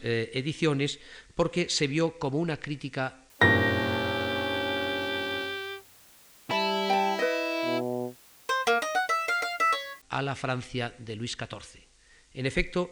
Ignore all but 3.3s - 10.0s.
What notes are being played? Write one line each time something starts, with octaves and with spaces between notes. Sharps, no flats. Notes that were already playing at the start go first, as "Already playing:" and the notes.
F#1 G2 A#2 C#4 G4 A#6
G3 E4 A5
G5 A5
B4 D#5
B2
C5
A#3
D#5
F#5
E5
F5
F5
E5
C#5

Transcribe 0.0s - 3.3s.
ediciones porque se vio como una crítica